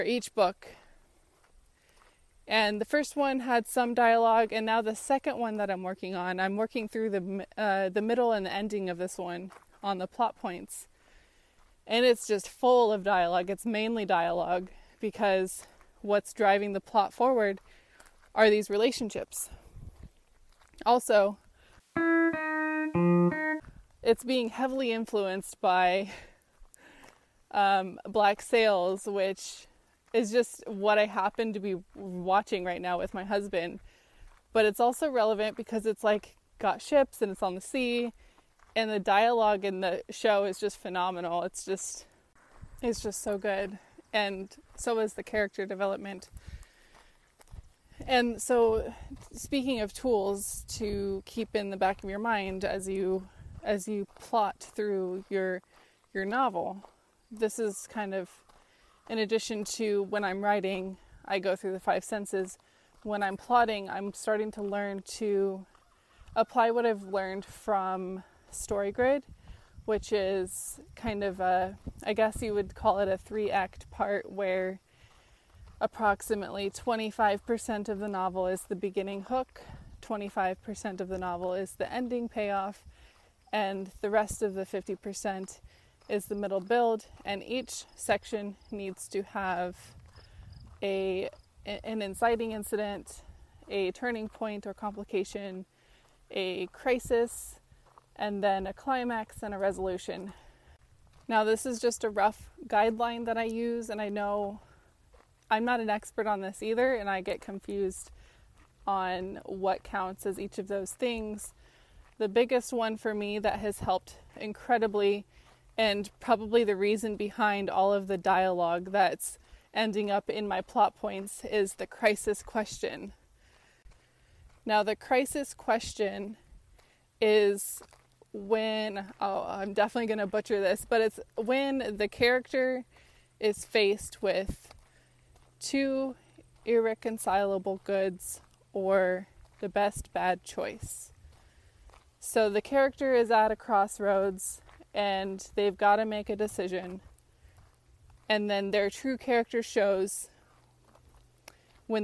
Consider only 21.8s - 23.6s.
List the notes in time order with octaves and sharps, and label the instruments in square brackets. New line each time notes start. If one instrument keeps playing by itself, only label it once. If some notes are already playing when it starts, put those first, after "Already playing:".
[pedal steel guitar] E4
D#4
F3
D#4